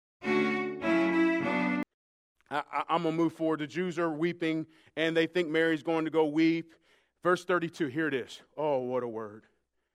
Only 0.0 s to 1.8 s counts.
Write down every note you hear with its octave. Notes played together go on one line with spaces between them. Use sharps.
D3 A3 C#4 F#4
C#3 F#3 A3 C#4 E4
E4
C#3 F#3 B3 D4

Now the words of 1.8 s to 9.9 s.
I, am going to move forward. The Jews are weeping, and they think Mary's going to go weep. Verse 32, here it is. Oh, what a word.